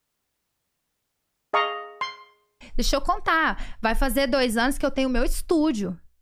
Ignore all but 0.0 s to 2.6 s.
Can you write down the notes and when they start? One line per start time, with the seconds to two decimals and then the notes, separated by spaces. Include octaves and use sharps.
1.53 G#4 D#5 F5 A#5 C#6
2.01 C6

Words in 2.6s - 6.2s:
Deixa eu contar. Vai fazer dois anos que eu tenho meu estúdio.